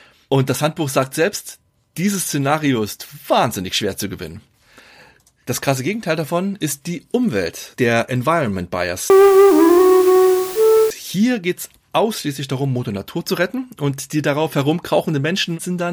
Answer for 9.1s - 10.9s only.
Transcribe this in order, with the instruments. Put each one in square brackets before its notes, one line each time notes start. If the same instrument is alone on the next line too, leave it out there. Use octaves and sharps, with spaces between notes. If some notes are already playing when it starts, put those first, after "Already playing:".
Already playing: [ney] G4
D#4
E4
F4
F#4
F#4
A4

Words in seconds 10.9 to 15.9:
Hier geht's ausschließlich darum, Mutter Natur zu retten und die darauf herumkrauchenden Menschen sind da